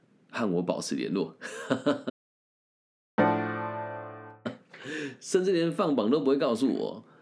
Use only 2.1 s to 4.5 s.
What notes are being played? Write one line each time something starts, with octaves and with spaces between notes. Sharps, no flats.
A2 F3 D4 C5 F#5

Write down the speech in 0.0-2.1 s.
和我保持联络。